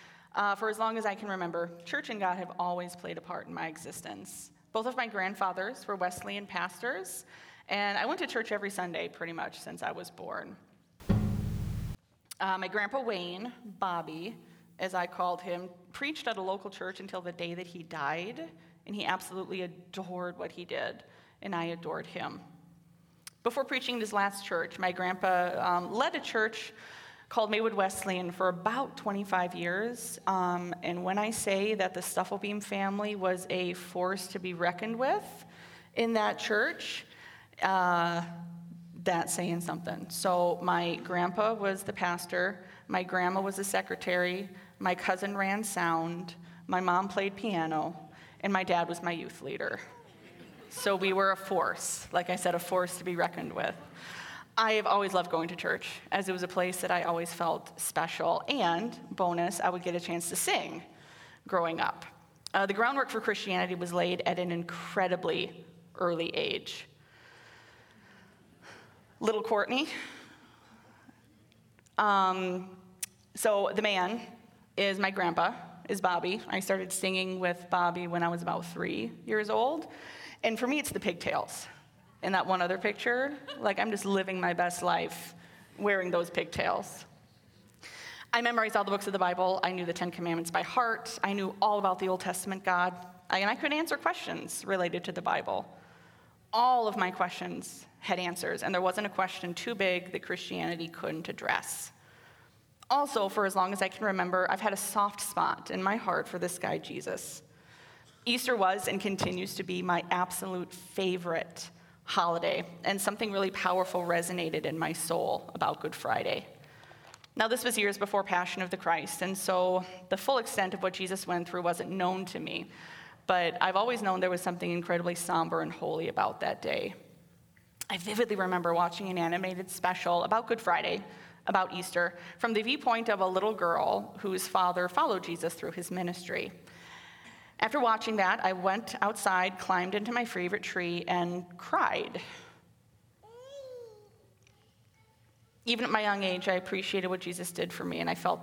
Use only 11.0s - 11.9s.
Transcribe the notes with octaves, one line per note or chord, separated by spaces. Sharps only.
D#1 G#2 C#3 F#3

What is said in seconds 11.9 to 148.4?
Uh, my grandpa Wayne, Bobby, as I called him, preached at a local church until the day that he died, and he absolutely adored what he did, and I adored him. Before preaching his last church, my grandpa um, led a church called Maywood Wesleyan for about 25 years. Um, and when I say that the Stuffelbeam family was a force to be reckoned with in that church, uh, that's saying something. So my grandpa was the pastor, my grandma was the secretary, my cousin ran sound, my mom played piano, and my dad was my youth leader. So we were a force, like I said, a force to be reckoned with. I have always loved going to church, as it was a place that I always felt special. And, bonus, I would get a chance to sing growing up. Uh, the groundwork for Christianity was laid at an incredibly early age. Little Courtney. Um, so, the man is my grandpa, is Bobby. I started singing with Bobby when I was about three years old. And for me, it's the pigtails. In that one other picture, like I'm just living my best life wearing those pigtails. I memorized all the books of the Bible. I knew the Ten Commandments by heart. I knew all about the Old Testament God. And I could answer questions related to the Bible. All of my questions had answers, and there wasn't a question too big that Christianity couldn't address. Also, for as long as I can remember, I've had a soft spot in my heart for this guy, Jesus. Easter was and continues to be my absolute favorite holiday, and something really powerful resonated in my soul about Good Friday. Now, this was years before Passion of the Christ, and so the full extent of what Jesus went through wasn't known to me, but I've always known there was something incredibly somber and holy about that day. I vividly remember watching an animated special about Good Friday, about Easter, from the viewpoint of a little girl whose father followed Jesus through his ministry. After watching that, I went outside, climbed into my favorite tree, and cried. Even at my young age, I appreciated what Jesus did for me, and I felt